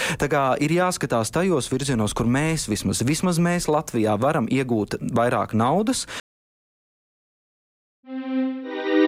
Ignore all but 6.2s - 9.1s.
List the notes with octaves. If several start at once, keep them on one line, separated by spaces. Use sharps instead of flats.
C4
D#4 G4 B4 A#6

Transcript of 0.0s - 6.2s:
Tā kā ir jāskatās tajos virzienos, kur mēs vismaz, vismaz mēs Latvijā varam iegūt vairāk naudas,